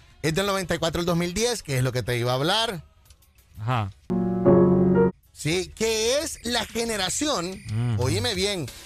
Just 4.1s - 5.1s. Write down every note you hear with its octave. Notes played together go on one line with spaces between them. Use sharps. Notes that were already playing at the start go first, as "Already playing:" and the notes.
Already playing: A#2 F#3
F2 C#3 F#3 C#5
A#4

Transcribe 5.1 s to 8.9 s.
Sí, que es la generación, oíme bien,